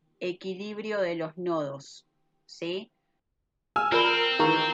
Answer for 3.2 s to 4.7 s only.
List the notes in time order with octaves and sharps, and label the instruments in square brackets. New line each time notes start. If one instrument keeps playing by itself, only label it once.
[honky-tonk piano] G#5 E6 F6
[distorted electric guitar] C4 [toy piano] F4 D5 B5 [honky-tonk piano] A#4
[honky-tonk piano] D#3 E3 [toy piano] F5 A#5 C#6